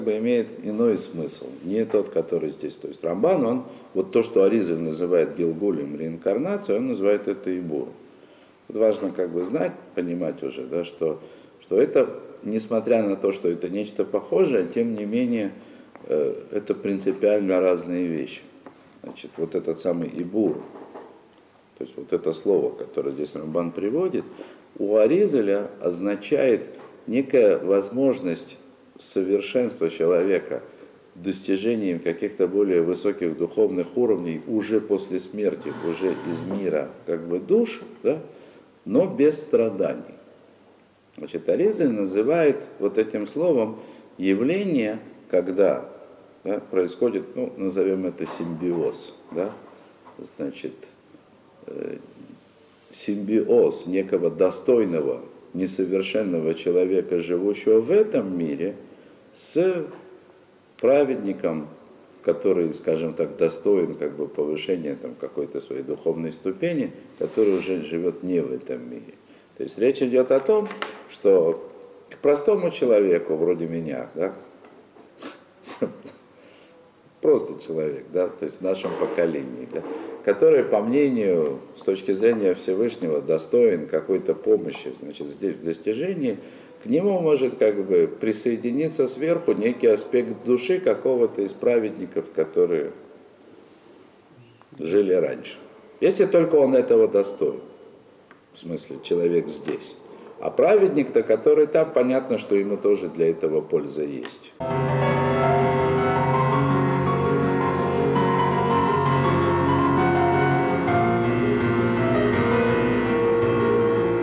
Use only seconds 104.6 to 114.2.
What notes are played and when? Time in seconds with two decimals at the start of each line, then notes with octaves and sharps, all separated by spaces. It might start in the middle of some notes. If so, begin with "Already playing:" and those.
Already playing: E2 C3 E5
104.70 F#1
104.88 F#1 D5
105.02 C#5
105.07 E2
105.16 D5
105.25 C3 E5
105.43 F#1 F5
105.61 F#1
105.79 E2
105.97 C3 F#5
106.16 F#1 A#5
106.34 F#1 C6
106.52 C#3 C#6
106.70 F#3
106.88 F2
107.06 A#3 C#6
107.25 C#3
107.43 F#3
107.61 F2 C6
107.79 A#3
107.97 C#3
108.15 F#3 B5
108.27 C6
108.34 F2
108.39 B5
108.51 A#3
108.70 F#2 C6
108.78 B5
108.87 C#3 C6
109.06 F#1
109.24 F3 C#6
109.42 F#2
109.60 C#3
109.68 B5
109.78 F#1 C6
109.97 F3 F#5
110.15 F#2 F5
110.33 C#3 F#5
110.51 F#1
110.70 F3
110.87 A#2 F5
111.06 F3
111.24 B1
111.41 G#3
111.60 A#2
111.78 F3
111.97 B1 E5
112.14 G#3 D#5
112.33 A#2 A#4
112.51 F3 B4
112.69 B1
112.87 G#3
113.05 A2 A#4
113.23 F3
113.42 A#1
113.60 G#3 A#4
113.79 A2
113.97 F3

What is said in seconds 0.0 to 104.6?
бы имеет иной смысл, не тот, который здесь. То есть Рамбан, он вот то, что Аризаль называет Гилгулем, реинкарнацией, он называет это Ибуру. Вот важно как бы знать, понимать уже, да, что, что это несмотря на то, что это нечто похожее, тем не менее э, это принципиально разные вещи. Значит, вот этот самый Ибур, то есть вот это слово, которое здесь Рамбан приводит, у Аризеля означает некая возможность совершенства человека достижением каких-то более высоких духовных уровней уже после смерти, уже из мира как бы душ, да, но без страданий. Значит, Аризаль называет вот этим словом явление, когда да, происходит, ну, назовем это симбиоз, да, значит, э, симбиоз некого достойного, несовершенного человека, живущего в этом мире, с праведником, который, скажем так, достоин как бы повышения там, какой-то своей духовной ступени, который уже живет не в этом мире. То есть речь идет о том, что к простому человеку, вроде меня, да, просто человек, да, то есть в нашем поколении, да, который, по мнению, с точки зрения Всевышнего, достоин какой-то помощи, значит, здесь в достижении, к нему может как бы присоединиться сверху некий аспект души какого-то из праведников, которые жили раньше. Если только он этого достоин, в смысле человек здесь. А праведник-то, который там, понятно, что ему тоже для этого польза есть.